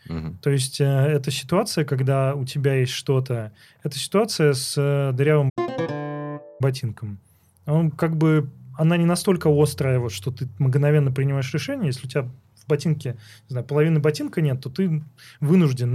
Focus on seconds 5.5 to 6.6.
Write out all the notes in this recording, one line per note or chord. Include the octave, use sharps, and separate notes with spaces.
F4
C4
E3
D3